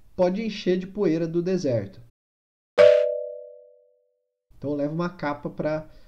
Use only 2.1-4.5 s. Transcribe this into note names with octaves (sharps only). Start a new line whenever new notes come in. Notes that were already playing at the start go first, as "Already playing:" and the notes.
B4 D5 D#5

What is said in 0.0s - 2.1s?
pode encher de poeira do deserto.